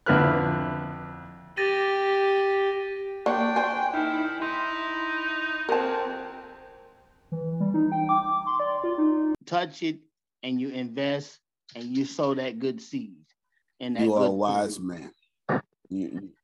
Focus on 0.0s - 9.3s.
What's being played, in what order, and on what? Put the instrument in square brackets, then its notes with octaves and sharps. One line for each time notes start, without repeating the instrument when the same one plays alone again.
[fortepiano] F2 D3 E4 B4 F6 F#6
[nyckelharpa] G4 [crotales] A6 A#6 D#7
[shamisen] A#3 [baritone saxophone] D4 [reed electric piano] D5 C#6 [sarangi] G5
[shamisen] C5 G#5
[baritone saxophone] D#3 [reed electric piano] D#4 [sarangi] E4
[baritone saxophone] D#4 [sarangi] E4 [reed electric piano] C6
[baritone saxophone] F2 [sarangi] C4 [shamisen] A#4 A5
[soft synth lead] E3
G3
D#4
G5
D6
C6
D5
F4
D#4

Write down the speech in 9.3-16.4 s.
touch it and you invest and you sow that good seed. And that You are a wise seed. man. You, you-